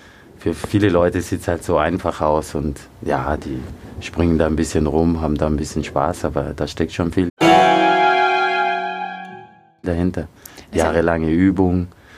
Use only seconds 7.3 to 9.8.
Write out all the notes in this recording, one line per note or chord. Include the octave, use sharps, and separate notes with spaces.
E3 F#3 C#4 F5 G5 G#5